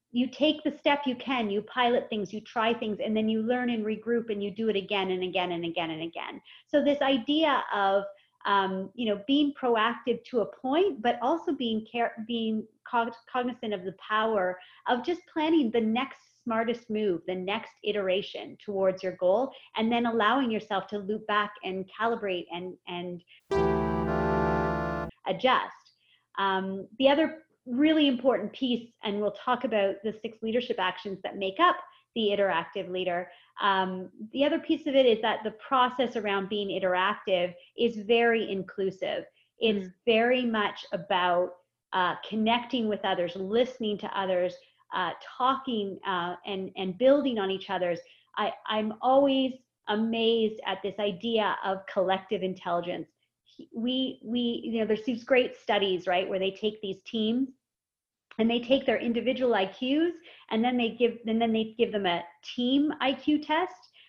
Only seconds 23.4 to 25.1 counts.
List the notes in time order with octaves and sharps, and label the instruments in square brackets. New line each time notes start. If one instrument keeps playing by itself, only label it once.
[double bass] D2 E3 [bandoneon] F#3 A3 E4 [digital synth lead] G4
[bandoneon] A3 D4 F4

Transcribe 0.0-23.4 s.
you take the step you can you pilot things you try things and then you learn and regroup and you do it again and again and again and again. So this idea of um, you know, being proactive to a point, but also being care, being cognizant of the power of just planning the next smartest move, the next iteration towards your goal, and then allowing yourself to loop back and calibrate and and